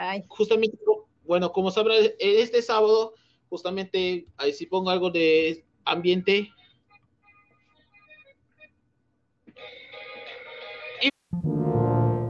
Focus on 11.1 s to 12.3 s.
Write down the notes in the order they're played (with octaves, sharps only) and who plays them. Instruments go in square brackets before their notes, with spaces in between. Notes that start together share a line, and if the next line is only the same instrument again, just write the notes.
[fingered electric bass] F3
[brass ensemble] D2 D3 F3 A#3 [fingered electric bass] D#3
[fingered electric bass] A#2